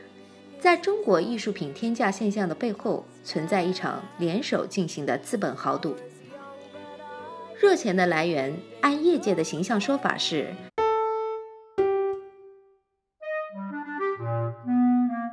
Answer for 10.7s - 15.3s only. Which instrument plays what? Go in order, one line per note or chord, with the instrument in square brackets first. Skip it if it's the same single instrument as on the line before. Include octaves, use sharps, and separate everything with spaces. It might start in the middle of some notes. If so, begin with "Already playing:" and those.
[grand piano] A4
[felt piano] G4
[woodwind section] D#5
G3
D4
D4
G4
A#2
B3
A#3